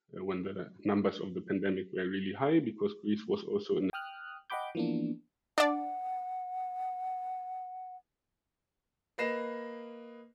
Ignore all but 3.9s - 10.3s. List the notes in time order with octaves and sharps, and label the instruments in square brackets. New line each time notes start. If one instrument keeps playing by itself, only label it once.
[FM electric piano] G5 D#6 F6 F#6
D#5 F#5 G5 B5 D6 G6
E3 F3 A#3 B3 D4
[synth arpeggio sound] D4 D5 [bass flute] F#5
[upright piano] A#3 B4 D#5 A#6 C7 E7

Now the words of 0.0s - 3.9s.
uh, when the numbers of the pandemic were really high because Greece was also in